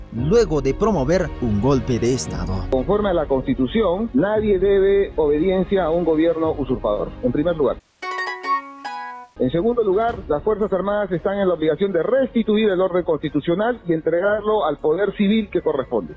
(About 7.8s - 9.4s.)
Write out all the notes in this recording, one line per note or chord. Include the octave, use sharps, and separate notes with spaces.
F#4 C#6
B5
A#5
G#5 B5
C#4 A#5 C#6
B3 G#5 B5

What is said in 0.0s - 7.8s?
luego de promover un golpe de Estado. Conforme a la Constitución, nadie debe obediencia a un gobierno usurpador, en primer lugar.